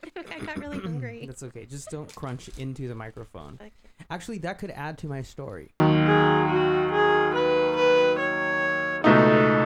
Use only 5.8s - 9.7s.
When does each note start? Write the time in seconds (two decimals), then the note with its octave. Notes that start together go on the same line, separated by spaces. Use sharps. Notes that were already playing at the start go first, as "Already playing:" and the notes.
Already playing: D#2 D#3 F#3
6.06 G#4
6.49 F#4
6.92 G#4
7.34 B4
7.76 B4
8.19 C#5
9.04 C#2 B2 A3 D#4 A4